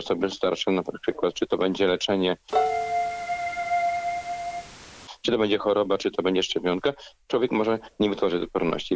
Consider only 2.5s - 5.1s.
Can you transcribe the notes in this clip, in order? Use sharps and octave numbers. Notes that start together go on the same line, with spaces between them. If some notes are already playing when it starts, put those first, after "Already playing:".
A4 F5 F#5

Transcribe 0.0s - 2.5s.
osoby starsze na przykład, czy to będzie leczenie,